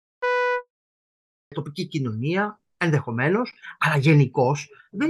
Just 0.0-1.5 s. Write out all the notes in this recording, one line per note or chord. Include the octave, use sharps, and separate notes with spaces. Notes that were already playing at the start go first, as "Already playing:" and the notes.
B4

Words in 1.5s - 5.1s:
τοπική κοινωνία, ενδεχομένως, αλλά γενικώς δεν